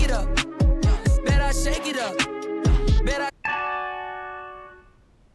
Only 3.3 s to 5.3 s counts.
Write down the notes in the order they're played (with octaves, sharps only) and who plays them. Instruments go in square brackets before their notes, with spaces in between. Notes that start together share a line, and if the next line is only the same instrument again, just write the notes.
[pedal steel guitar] F#4 D5 G#5 A5